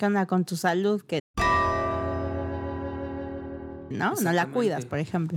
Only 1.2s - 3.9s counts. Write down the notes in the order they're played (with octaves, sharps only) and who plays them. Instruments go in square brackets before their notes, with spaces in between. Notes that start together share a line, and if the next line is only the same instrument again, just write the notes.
[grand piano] D#1 B5 [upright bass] F2 [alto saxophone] C#4 [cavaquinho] D#5 E5 D6